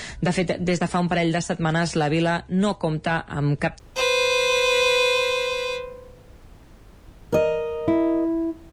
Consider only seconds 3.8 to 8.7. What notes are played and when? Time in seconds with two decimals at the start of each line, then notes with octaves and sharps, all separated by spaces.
3.96 B4 C5
7.32 A#4 D#5
7.88 E4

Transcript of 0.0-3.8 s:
De fet, des de fa un parell de setmanes la vila no compta amb cap